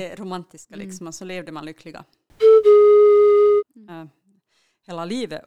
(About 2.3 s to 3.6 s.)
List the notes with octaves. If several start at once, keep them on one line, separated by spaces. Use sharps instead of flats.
A4
G#4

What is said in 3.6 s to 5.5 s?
Uh, hela livet.